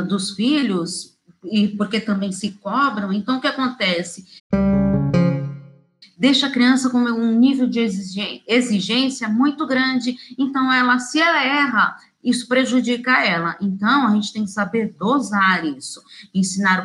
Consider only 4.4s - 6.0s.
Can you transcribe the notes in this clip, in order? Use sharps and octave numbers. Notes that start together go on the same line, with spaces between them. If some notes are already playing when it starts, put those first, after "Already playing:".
C#2 G3
C#3
C#3
C#3 F3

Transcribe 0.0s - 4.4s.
dos filhos e porque também se cobram. Então, o que acontece?